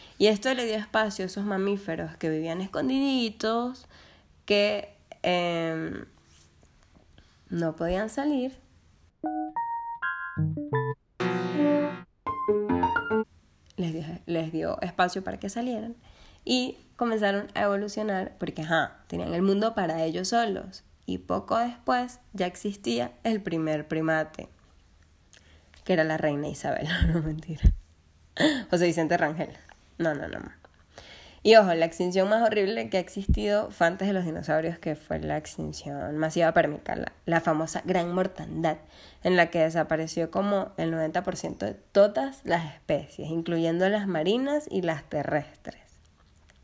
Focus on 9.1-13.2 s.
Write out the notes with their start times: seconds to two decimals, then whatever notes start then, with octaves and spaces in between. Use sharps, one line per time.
9.24 D#4 F#5
9.56 A#5
10.02 C6 F6 G6 G#6
10.37 G2 D#3
10.57 D4
10.72 C3 A4 B5 A6
11.20 B2 F3 F#3
11.55 D4
12.27 C6
12.48 G#3
12.69 F2
12.83 A#5
12.96 F6
13.10 A3